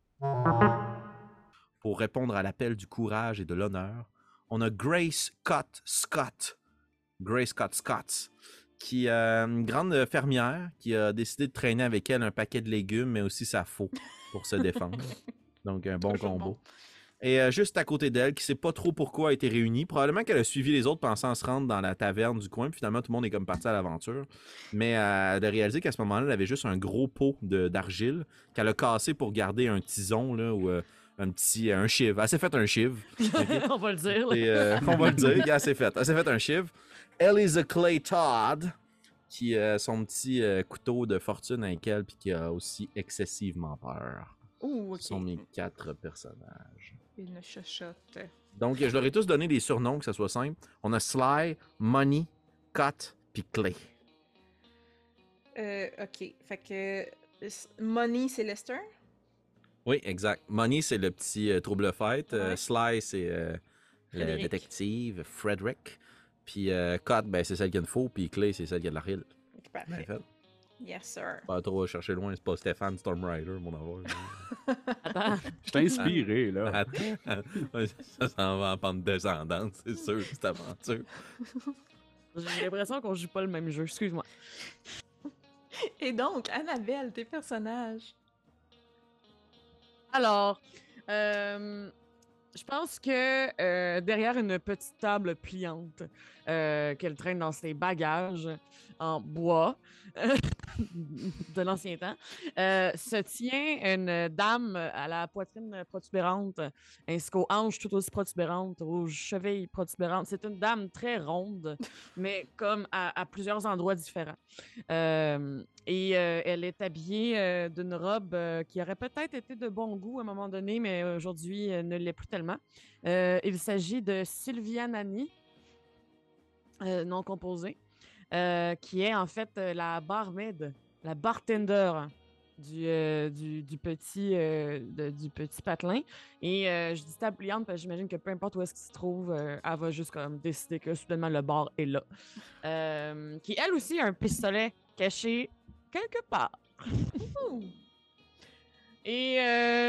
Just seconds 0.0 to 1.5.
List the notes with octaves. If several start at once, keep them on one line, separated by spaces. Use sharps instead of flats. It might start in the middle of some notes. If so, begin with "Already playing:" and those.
C#3
B2
A#2 E3
G#3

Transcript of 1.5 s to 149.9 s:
pour répondre à l'appel du courage et de l'honneur. On a Grace Scott Scott. Grace Scott Scott. Qui est euh, une grande fermière qui a décidé de traîner avec elle un paquet de légumes, mais aussi sa faux pour se défendre. Donc un bon Toujours combo. bon. Et euh, juste à côté d'elle, qui sait pas trop pourquoi a été réunie. Probablement qu'elle a suivi les autres pensant se rendre dans la taverne du coin. Puis finalement, tout le monde est comme parti à l'aventure. Mais euh, de réaliser qu'à ce moment-là, elle avait juste un gros pot de- d'argile qu'elle a cassé pour garder un tison là, ou euh, un petit un chiv. Elle s'est fait un chiv. On va le dire. là. Et, euh, on va le dire, elle s'est fait. Elle s'est fait un chiv. Eliza Clay Todd, qui a son petit euh, couteau de fortune avec elle, puis qui a aussi excessivement peur. Ouh, ok. Ce sont mes quatre personnages. Une chuchote. Donc, je leur ai tous donné des surnoms, que ça soit simple. On a Sly, Money, Cut, puis Clay. Euh, ok. Fait que. Money, c'est Lester? Oui, exact. Money, c'est le petit euh, trouble-fête. Euh, Ouais. Sly, c'est le Frédéric. détective, Frederick. Puis Cut, ben, c'est celle qui a une faux, puis Clay, c'est celle qui a de la rille. Parfait. Yes, sir. Pas trop chercher loin, c'est pas Stéphane Stormrider, mon avoir. Attends. Je t'ai inspiré, là. Attends, ça s'en va en pente descendante, c'est sûr, cette aventure. J'ai l'impression qu'on joue pas le même jeu. Excuse-moi. Et donc, Annabelle, tes personnages. Alors, euh, je pense que euh, derrière une petite table pliante euh, qu'elle traîne dans ses bagages en bois de l'ancien temps, euh, se tient une dame à la poitrine protubérante, ainsi qu'aux hanches tout aussi protubérantes, aux chevilles protubérantes. C'est une dame très ronde, mais comme à, plusieurs endroits différents. Euh, et elle est habillée d'une robe qui aurait peut-être été de bon goût à un moment donné, mais aujourd'hui ne l'est plus tellement. Il s'agit de Sylvia Nani, euh, non composée, euh, qui est en fait euh, la barmaid, la bartender du, euh, du, du petit, de- du petit patelin. Et je dis table pliante parce que j'imagine que peu importe où est-ce qu'il se trouve, elle va juste comme décider que soudainement le bar est là. Qui elle aussi a un pistolet caché quelque part. Et